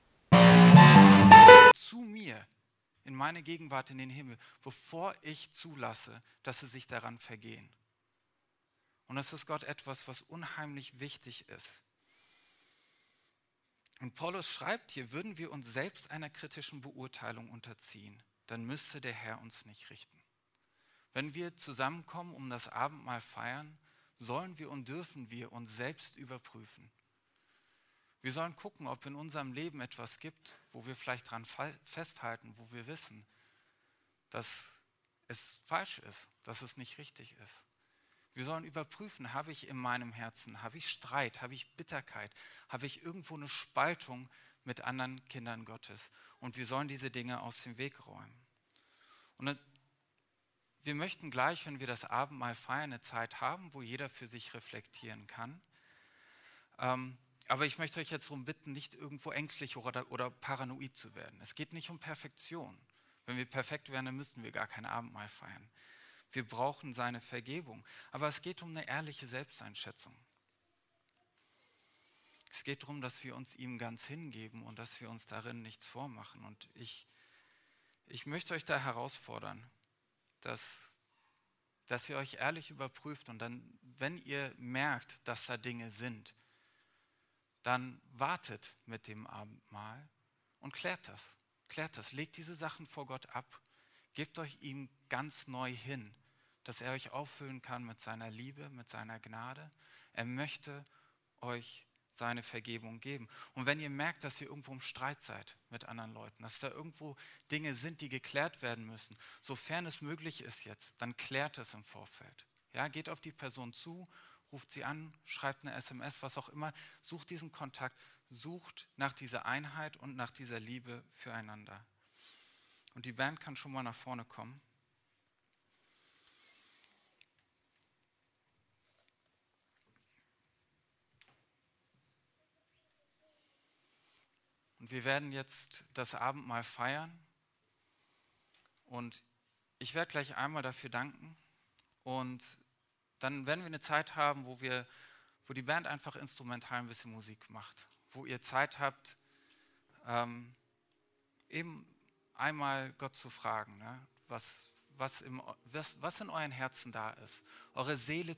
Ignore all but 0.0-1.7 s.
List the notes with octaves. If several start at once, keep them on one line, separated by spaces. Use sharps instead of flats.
F3 D5
D2 A5
G2
A4 A#4 A5
B4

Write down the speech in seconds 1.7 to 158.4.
zu mir, in meine Gegenwart in den Himmel, bevor ich zulasse, dass sie sich daran vergehen. Und das ist Gott etwas, was unheimlich wichtig ist. Und Paulus schreibt hier, würden wir uns selbst einer kritischen Beurteilung unterziehen, dann müsste der Herr uns nicht richten. Wenn wir zusammenkommen, um das Abendmahl feiern, sollen wir und dürfen wir uns selbst überprüfen. Wir sollen gucken, ob in unserem Leben etwas gibt, wo wir vielleicht dran festhalten, wo wir wissen, dass es falsch ist, dass es nicht richtig ist. Wir sollen überprüfen, habe ich in meinem Herzen, habe ich Streit, habe ich Bitterkeit, habe ich irgendwo eine Spaltung mit anderen Kindern Gottes. Und wir sollen diese Dinge aus dem Weg räumen. Und wir möchten gleich, wenn wir das Abendmahl feiern, eine Zeit haben, wo jeder für sich reflektieren kann. Ähm, aber ich möchte euch jetzt darum bitten, nicht irgendwo ängstlich oder, oder paranoid zu werden. Es geht nicht um Perfektion. Wenn wir perfekt wären, dann müssten wir gar kein Abendmahl feiern. Wir brauchen seine Vergebung. Aber es geht um eine ehrliche Selbsteinschätzung. Es geht darum, dass wir uns ihm ganz hingeben und dass wir uns darin nichts vormachen. Und ich, ich möchte euch da herausfordern, dass, dass ihr euch ehrlich überprüft und dann, wenn ihr merkt, dass da Dinge sind, dann wartet mit dem Abendmahl und klärt das. Klärt das. Legt diese Sachen vor Gott ab. Gebt euch ihm ganz neu hin dass er euch auffüllen kann mit seiner Liebe, mit seiner Gnade. Er möchte euch seine Vergebung geben. Und wenn ihr merkt, dass ihr irgendwo im Streit seid mit anderen Leuten, dass da irgendwo Dinge sind, die geklärt werden müssen, sofern es möglich ist jetzt, dann klärt es im Vorfeld. Ja, geht auf die Person zu, ruft sie an, schreibt eine SMS, was auch immer, sucht diesen Kontakt, sucht nach dieser Einheit und nach dieser Liebe füreinander. Und die Band kann schon mal nach vorne kommen. Und wir werden jetzt das Abendmahl feiern. Und ich werde gleich einmal dafür danken. Und dann werden wir eine Zeit haben, wo, wir, wo die Band einfach instrumental ein bisschen Musik macht. Wo ihr Zeit habt, ähm, eben einmal Gott zu fragen, ne? was, was, im, was, was in euren Herzen da ist. Eure Seele